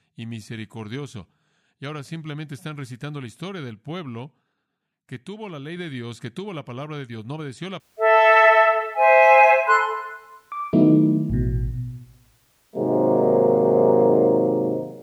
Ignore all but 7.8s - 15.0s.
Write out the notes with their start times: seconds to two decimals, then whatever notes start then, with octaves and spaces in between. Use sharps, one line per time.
7.99 A4 E5
8.96 C5 E5 G#5
9.67 A4 B5 C6 F#6
10.52 D6
10.73 D#3 F#3 A3 B3 D#4 E4
11.30 A1 B2
12.76 G#2 C3 D#3 F#3 G#3 A#3